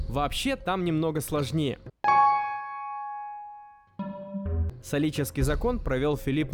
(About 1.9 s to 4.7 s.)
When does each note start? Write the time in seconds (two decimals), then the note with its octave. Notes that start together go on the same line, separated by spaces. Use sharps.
2.04 G#5 C#6
3.99 G3
4.45 E2